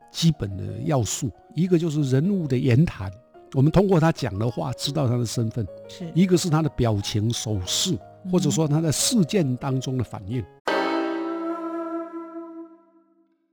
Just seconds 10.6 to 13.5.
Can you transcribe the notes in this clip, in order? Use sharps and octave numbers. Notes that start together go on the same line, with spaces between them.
G3 C#4 D#4 E4 A4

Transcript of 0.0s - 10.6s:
基本的要素，一个就是人物的言谈，我们通过他讲的话知道他的身份；是一个是他的表情、手势，或者说他在事件当中的反应。